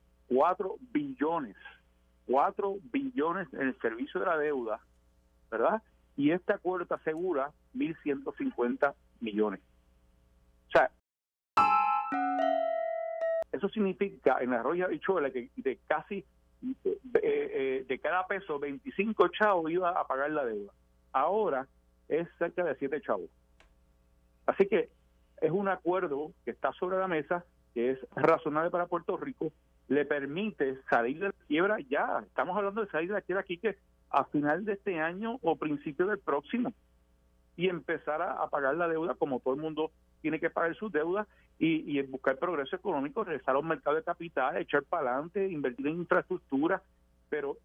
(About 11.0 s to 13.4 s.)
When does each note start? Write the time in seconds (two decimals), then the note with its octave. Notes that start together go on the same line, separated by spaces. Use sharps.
11.57 G#5 A5 C6 E6
12.12 C#4 F#5
12.39 E5 F5
13.21 E5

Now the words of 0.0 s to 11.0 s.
4 billones, 4 billones en el servicio de la deuda, ¿verdad? Y este acuerdo asegura 1.150 millones. O sea,